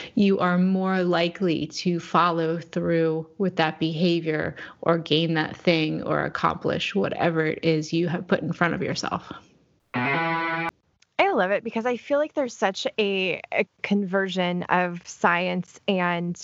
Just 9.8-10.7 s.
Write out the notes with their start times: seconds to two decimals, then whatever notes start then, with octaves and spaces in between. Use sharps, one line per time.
9.95 B2
10.05 C#3
10.13 E3